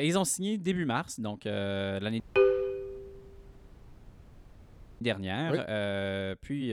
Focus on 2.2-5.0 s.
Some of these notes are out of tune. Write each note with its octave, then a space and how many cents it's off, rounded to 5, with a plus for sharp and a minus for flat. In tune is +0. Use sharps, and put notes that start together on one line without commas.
G4 +0 B4 +30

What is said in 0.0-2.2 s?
ils ont signé début mars, donc euh, l'année